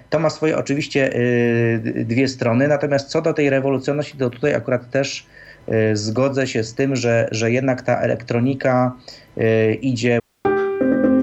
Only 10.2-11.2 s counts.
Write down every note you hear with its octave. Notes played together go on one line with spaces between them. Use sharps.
G4
C4
C4
C4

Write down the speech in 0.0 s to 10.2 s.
to ma swoje oczywiście y, dwie strony. Natomiast co do tej rewolucjonalności, to tutaj akurat też y, zgodzę się z tym, że, że jednak ta elektronika y, idzie